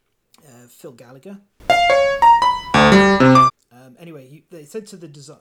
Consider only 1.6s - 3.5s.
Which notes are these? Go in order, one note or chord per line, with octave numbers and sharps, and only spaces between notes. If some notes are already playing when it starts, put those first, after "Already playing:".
F5
C#5
A#5
B5
D2
G3
C3
D6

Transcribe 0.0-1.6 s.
uh, Phil Gallagher,